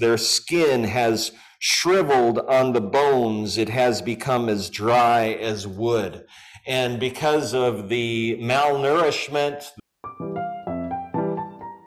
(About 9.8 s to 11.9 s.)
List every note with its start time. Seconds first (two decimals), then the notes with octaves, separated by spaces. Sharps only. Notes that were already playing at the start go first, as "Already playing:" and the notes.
10.04 D6
10.20 E3 G3
10.36 F5
10.67 F2 E5
10.91 G5
11.14 E3 G3 A5
11.37 A5
11.61 A#5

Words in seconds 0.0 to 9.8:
Their skin has shriveled on the bones. It has become as dry as wood. And because of the malnourishment